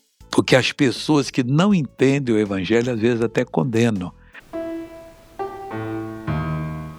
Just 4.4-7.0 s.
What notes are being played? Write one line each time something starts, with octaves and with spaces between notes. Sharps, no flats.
E4
G4
A2
D#2